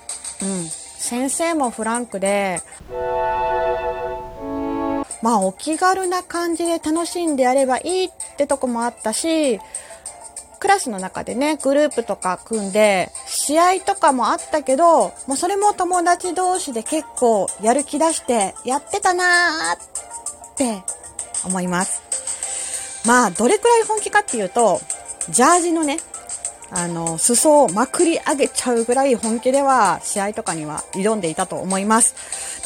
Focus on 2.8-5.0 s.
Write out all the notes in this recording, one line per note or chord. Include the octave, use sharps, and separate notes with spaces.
F#4 B4 E5 A5
C#4 E4 A4 C#5